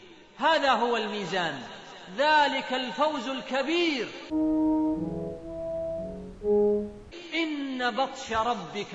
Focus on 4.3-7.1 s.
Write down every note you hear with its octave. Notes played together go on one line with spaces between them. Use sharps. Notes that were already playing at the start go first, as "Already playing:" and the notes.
Already playing: D#3 D#4
F#2 C#3 E3
E3 E4
F#2 C#3 F#3
G#3 G#4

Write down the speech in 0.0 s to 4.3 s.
هذا هو الميزان ذلك الفوز الكبير